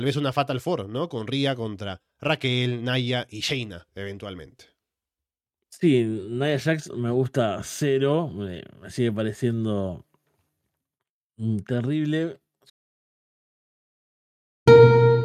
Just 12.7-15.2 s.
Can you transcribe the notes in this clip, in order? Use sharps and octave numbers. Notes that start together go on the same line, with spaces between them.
B2 A#4